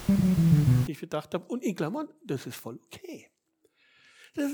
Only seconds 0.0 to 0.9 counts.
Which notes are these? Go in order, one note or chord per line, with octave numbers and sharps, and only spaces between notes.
G3
E3
F#3
E3
D3
B2